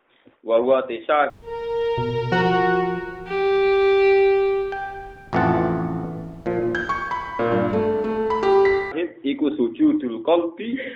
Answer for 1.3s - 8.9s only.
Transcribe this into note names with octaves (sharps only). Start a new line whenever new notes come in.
A#4
B2
F3 F#4
G4
G5
A1 F2 E3 F4 F#5 A5
A#2 F3
G6
C#6
B5
A#2
G2
A3
A3
B5
G4
B6